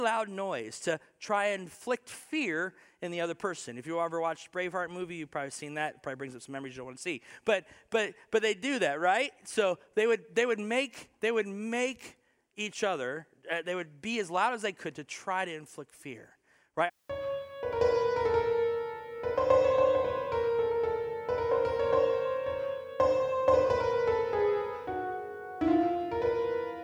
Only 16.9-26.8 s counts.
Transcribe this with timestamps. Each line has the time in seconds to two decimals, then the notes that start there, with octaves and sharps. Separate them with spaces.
17.09 C#5
17.63 B4
17.73 A#4
17.81 B4
18.16 A#4
18.25 A4
18.34 A#4
19.23 B4
19.38 C5
19.50 C5
19.64 C#5
19.78 C5
19.95 C5
20.05 B4
20.32 A#4
20.59 A4
20.71 A#4
20.83 A4
21.29 B4
21.38 A#4
21.51 C5
21.65 A#4
21.79 C#5
21.93 C5
22.46 C#5
23.00 C5
23.48 C5
23.54 B4
23.70 B4
23.80 A#4
24.07 A4
24.33 G#4
24.87 F#4
25.61 E4
25.68 F4
26.11 A#4
26.22 B4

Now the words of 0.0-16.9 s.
loud noise to try and inflict fear in the other person. If you ever watched Braveheart movie, you've probably seen that. It probably brings up some memories you don't want to see. But but but they do that, right? So they would they would make they would make each other uh, they would be as loud as they could to try to inflict fear right?